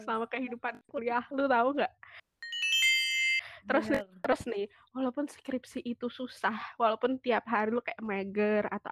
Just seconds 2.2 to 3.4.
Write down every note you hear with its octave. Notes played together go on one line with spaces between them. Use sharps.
A#6
F#7
E7
G7
C7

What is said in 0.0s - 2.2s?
selama kehidupan kuliah lu tahu nggak